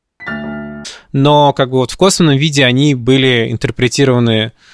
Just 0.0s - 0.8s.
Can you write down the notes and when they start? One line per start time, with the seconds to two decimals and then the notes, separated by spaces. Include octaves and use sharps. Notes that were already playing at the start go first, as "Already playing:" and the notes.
0.20 B6
0.27 D2 F6 A6
0.44 D2